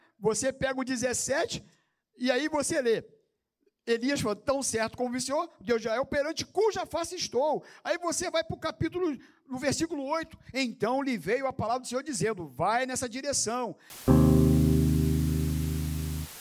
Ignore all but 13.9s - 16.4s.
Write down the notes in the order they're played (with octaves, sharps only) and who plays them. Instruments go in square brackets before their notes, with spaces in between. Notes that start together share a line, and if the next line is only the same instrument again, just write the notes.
[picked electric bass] D#2 C3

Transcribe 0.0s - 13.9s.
Você pega o 17 e aí você lê. Elias falou, tão certo como o Senhor, Deus já é operante, cuja face estou. Aí você vai para o capítulo, no versículo 8, então lhe veio a palavra do Senhor dizendo, vai nessa direção.